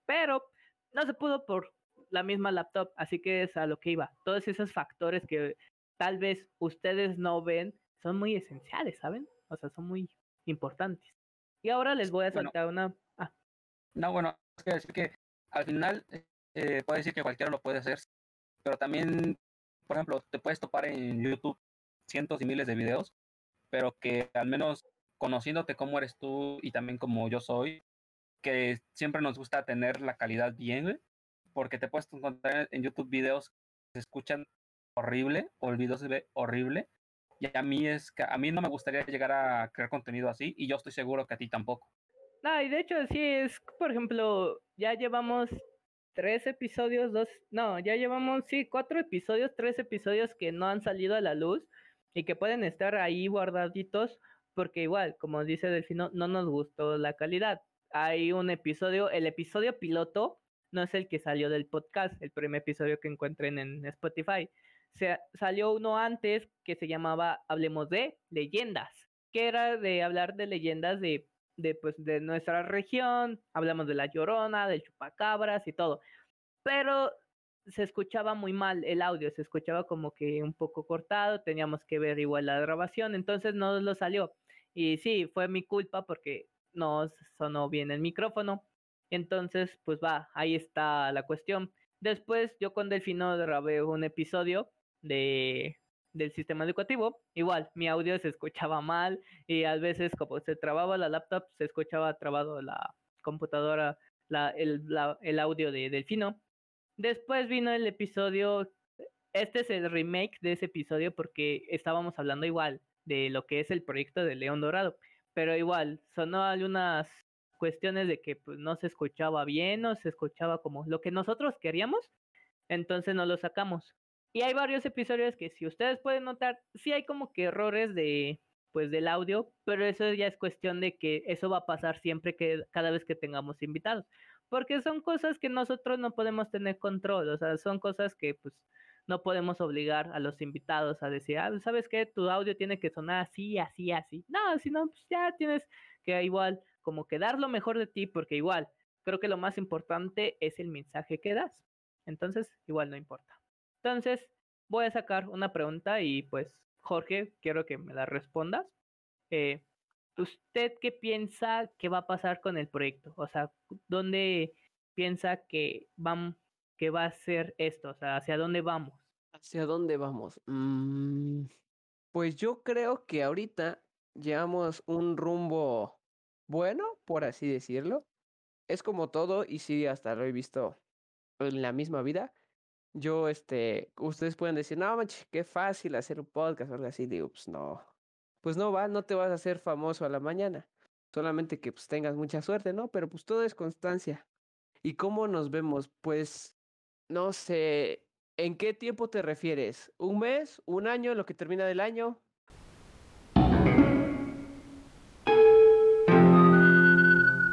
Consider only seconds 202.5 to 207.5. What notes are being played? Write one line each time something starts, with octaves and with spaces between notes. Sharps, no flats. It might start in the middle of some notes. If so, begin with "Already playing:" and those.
B1
E2
B2
C#4
A4 G#5
C3 F3
D#6
F#6